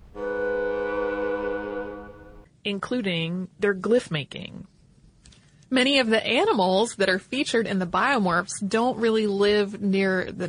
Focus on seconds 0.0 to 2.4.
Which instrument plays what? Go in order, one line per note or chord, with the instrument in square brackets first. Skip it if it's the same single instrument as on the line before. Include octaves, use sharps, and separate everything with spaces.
[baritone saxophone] G#2 [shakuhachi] B4